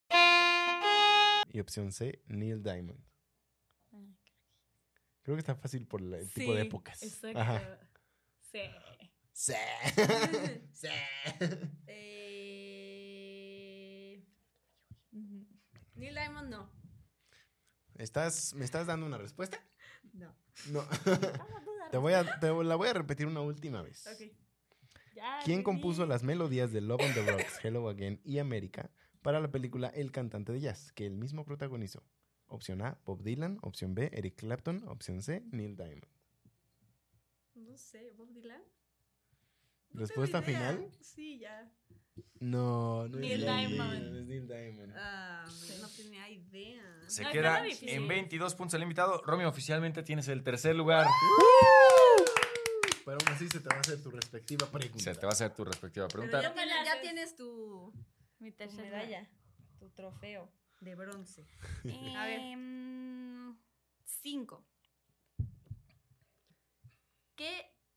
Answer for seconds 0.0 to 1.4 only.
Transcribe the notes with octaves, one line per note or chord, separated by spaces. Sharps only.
F4
G#4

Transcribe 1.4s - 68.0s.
Y opción C, Neil Diamond. Creo que está fácil por el tipo de épocas. Exacto. Ajá. Sí. Sí. Sí. Eh... Neil Diamond no. ¿Estás, ¿Me estás dando una respuesta? No. No. te, voy a, te la voy a repetir una última vez. Ok. Ya, ¿Quién compuso las melodías de Love on the Rocks, Hello Again y América para la película El cantante de jazz, que él mismo protagonizó? Opción A, Bob Dylan. Opción B, Eric Clapton. Opción C, Neil Diamond. No sé, Bob Dylan. ¿Respuesta final? Sí, ya. No, no Neil es Diamond. Dylan, es Neil Diamond. Ah, no tenía idea. Se No, queda difícil. en 22 puntos el invitado. Romy, oficialmente tienes el tercer lugar. Pero aún así se te va a hacer tu respectiva pregunta. Se te va a hacer tu respectiva Pero pregunta. ya, No tienes, ya tienes tu, Mi tu tercera medalla, tu trofeo de bronce. A A ver. Em, cinco. ¿Qué